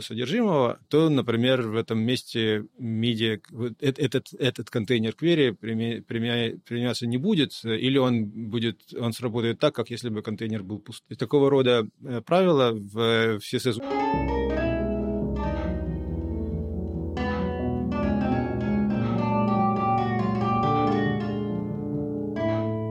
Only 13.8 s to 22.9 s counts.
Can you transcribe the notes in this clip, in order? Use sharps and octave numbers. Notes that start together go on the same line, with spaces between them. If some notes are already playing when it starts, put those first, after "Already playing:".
Already playing: C#4
C#4 G#4
A4
C2
A#4
G#3
D#4
B2 E4
G#3
G#3
C2
D4
E2 D#4
F#3
E2
E2
A3
E2
F#3
E2
C#2 B3
F#3
B2
F#3
D4
C#2 C#4
B2 C4
C#4
B2
C#4
C#2
A#2 C4
F#3
D4
A#3
G4
F#3
A#2 G4
A#2 F#4
F#3 F4
F#4
A#2 G4
D3 G4
G#3 F4
F#4
D3
F4
G#3
F3
D3
D3
G#3
A2 E4
A3